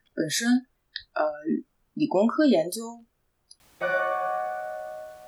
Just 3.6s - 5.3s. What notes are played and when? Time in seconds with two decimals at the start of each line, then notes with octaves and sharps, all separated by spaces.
3.80 C#5 D#5 F#5 D6 F#6 A6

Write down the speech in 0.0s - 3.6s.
本身呃理工科研究，